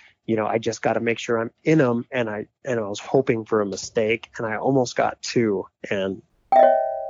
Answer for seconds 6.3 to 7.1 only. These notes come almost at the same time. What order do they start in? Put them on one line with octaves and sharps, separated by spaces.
G5 E5 D#5 C#5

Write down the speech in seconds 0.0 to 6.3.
You know, I just got to make sure I'm in them. And I and I was hoping for a mistake, and I almost got two, and